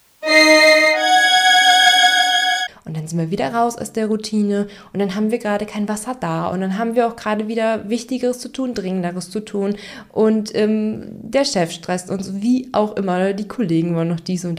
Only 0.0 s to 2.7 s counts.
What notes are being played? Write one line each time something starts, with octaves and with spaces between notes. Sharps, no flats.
D#4 D#5 C7
F#5 G#6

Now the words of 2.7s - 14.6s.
Und dann sind wir wieder raus aus der Routine. Und dann haben wir gerade kein Wasser da. Und dann haben wir auch gerade wieder Wichtigeres zu tun, Dringenderes zu tun. Und ähm, der Chef stresst uns, wie auch immer, die Kollegen wollen noch dies und